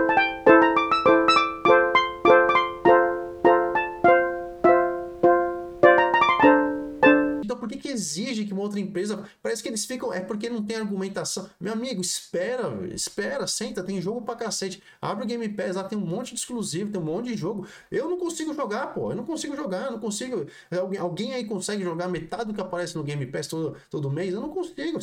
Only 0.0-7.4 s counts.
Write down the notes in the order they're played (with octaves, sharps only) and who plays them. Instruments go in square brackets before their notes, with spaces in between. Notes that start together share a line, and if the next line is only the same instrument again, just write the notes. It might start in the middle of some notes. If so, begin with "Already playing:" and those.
Already playing: [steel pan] E4 A4 C5
A5
G5
E4 A4 C5 A5
A#5
D6
E6
E4 A4 C5 D6
E6
D6
F4 A4 C5 D6
C6
F4 A4 C5 D6
D6
C6
F4 A4 C5 A#5
F4 A4 C5 A#5
A5
F4 C5 F5
F4 C5 E5
F4 C5
F4 C5 D5
A#5
A#5
D6
C6
A5
D4 A4 C5 A#5
D4 A4 C5 A5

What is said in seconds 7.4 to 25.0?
Então, por que, que exige que uma outra empresa. Parece que eles ficam. É porque não tem argumentação. Meu amigo, espera, espera, senta, tem jogo pra cacete. Abre o Game Pass, lá tem um monte de exclusivo, tem um monte de jogo. Eu não consigo jogar, pô. Eu não consigo jogar, eu não consigo. Alguém, alguém aí consegue jogar metade do que aparece no Game Pass todo, todo mês? Eu não consigo.